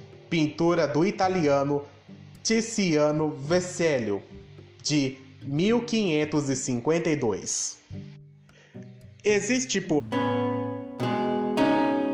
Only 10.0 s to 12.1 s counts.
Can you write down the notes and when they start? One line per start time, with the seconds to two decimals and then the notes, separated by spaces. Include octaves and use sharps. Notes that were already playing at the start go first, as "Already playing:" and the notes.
Already playing: A2
10.12 B3 C#4
11.00 B2 G#3
11.57 C#4 D#4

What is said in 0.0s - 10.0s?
pintura do italiano Tiziano Vesselio, de 1552. Existe por